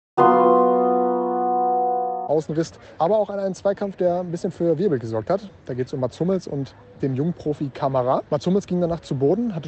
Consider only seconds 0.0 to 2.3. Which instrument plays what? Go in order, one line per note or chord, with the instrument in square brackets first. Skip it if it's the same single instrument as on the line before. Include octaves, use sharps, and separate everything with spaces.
[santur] F#3 B3 F4 C6